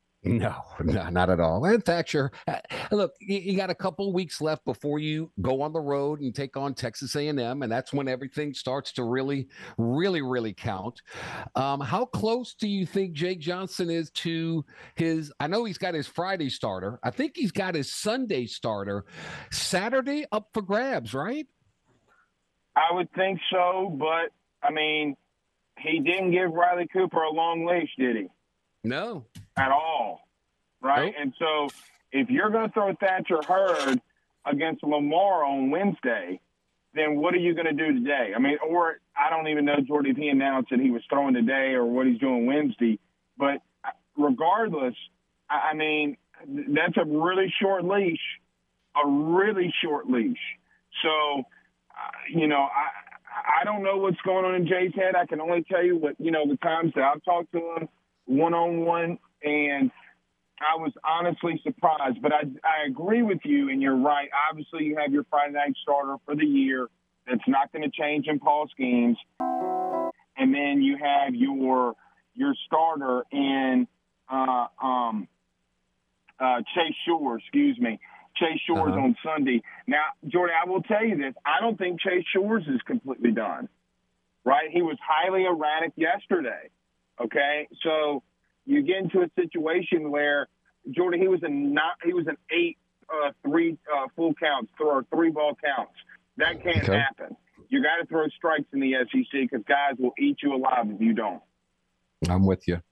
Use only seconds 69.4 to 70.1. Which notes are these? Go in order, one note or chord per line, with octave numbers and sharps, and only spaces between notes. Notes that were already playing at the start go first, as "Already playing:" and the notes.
Already playing: C4 E4 C5 F#5
F#3
C4 E4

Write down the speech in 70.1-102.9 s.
and then you have your your starter in uh, um, uh, Chase Shore. Excuse me. Chase Shores Uh-huh. on Sunday. Now, Jordy, I will tell you this. I don't think Chase Shores is completely done. Right? He was highly erratic yesterday. Okay? So you get into a situation where Jordy, he was a not he was an eight uh three uh full counts or three ball counts That can't Okay. happen. You got to throw strikes in the SEC because guys will eat you alive if you don't. I'm with you.